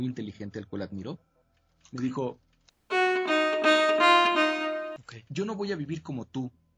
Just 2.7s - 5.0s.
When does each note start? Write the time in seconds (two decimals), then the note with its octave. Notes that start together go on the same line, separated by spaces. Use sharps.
2.90 F#4
3.27 D#4
3.63 D#4
4.00 F4
4.37 D#4